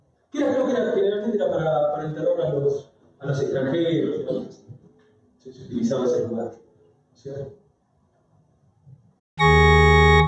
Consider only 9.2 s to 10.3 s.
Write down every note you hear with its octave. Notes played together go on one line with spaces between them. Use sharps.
D#2 G#4 C#6 A#6